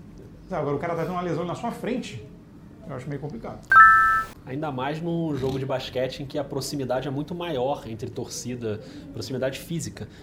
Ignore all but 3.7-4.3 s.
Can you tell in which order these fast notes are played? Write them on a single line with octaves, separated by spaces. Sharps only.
G6 E6 A6